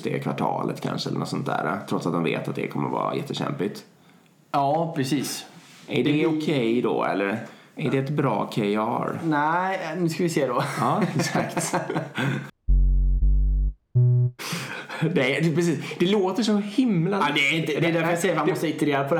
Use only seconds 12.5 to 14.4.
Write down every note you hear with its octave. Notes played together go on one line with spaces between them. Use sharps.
F#1
G1
B2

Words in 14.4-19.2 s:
det, är, precis. det låter så himla... Ja, det, är inte, det är därför jag säger att man måste iterera på det